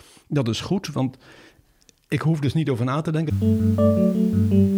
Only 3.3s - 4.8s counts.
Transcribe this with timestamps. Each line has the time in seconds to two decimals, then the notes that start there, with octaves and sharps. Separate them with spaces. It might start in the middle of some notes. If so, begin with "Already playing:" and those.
Already playing: G2
3.42 A3
3.60 G2
3.78 A3 D5
3.97 F#3
4.15 A3
4.33 G2
4.51 G3